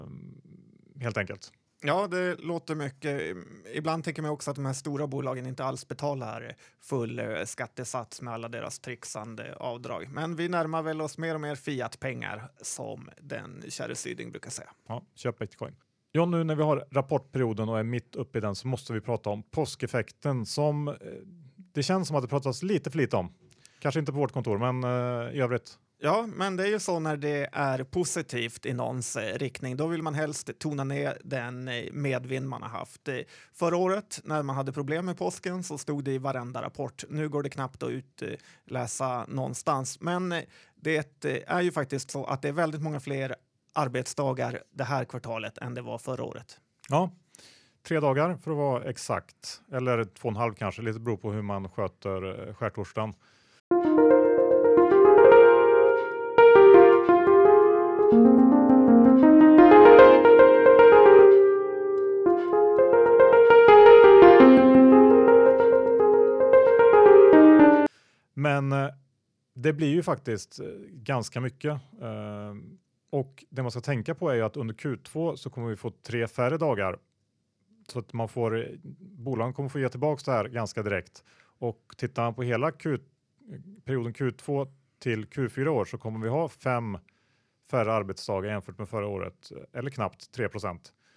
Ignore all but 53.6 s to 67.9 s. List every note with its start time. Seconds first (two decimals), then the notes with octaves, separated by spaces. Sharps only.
53.71 F4
53.85 D#4
53.98 A#4
54.10 C5
54.25 A#4
54.38 C5
54.51 C5
54.64 A#4
54.77 F4
54.91 G4
55.05 G#4
55.18 A#4
55.24 C5
55.32 A#4
56.38 A#4
56.55 G4
56.74 F4
57.09 F4
57.27 G4
57.45 G#4
57.99 G#4
58.12 A#3
58.25 C4
58.38 C4
58.52 D4
58.69 C4
58.88 A#3
59.05 C4
59.23 D#4
59.41 D#4
59.58 F4
59.71 G#4
59.85 A#4
59.99 C5
60.25 A#4
60.39 C5
60.66 C5
60.79 A#4
60.92 G#4
61.06 G4
61.19 G4
62.26 F4
62.53 G#4
62.78 C5
62.93 A#4
63.06 A#4
63.20 C5
63.33 A#4
63.50 A#4
63.68 G#4
63.86 A#4
64.04 G4
64.22 F4
64.40 C4
64.57 C4
64.75 C4
64.92 G#4
65.11 A#4
65.28 A#4
65.46 C5
65.60 A#4
65.72 C5
65.86 A#4
66.00 G#4
66.14 A#4
66.40 C5
66.53 C5
66.66 A#4
66.79 A#4
66.93 G#4
67.06 G4
67.33 D#4
67.59 D4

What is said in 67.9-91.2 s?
Men det blir ju faktiskt eh, ganska mycket. Eh, och det man ska tänka på är ju att under Q2 så kommer vi få tre färre dagar. Så att man får, eh, bolagen kommer få ge tillbaka det här ganska direkt. Och tittar man på hela Q, perioden Q2 till Q4 år så kommer vi ha fem färre arbetsdagar jämfört med förra året, eller knappt 3%